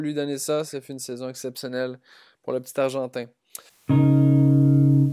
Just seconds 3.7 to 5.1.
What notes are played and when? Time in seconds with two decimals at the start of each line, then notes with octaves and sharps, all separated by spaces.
3.89 C#3 D#4 A#4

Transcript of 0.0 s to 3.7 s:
lui donner ça. C'est une saison exceptionnelle pour le petit Argentin.